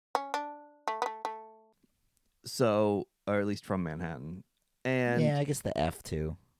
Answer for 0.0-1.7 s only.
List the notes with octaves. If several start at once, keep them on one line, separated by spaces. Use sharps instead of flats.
C#4
D4
A3
B3
A3
A3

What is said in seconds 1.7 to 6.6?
So, or at least from Manhattan, and yeah, I guess the F too.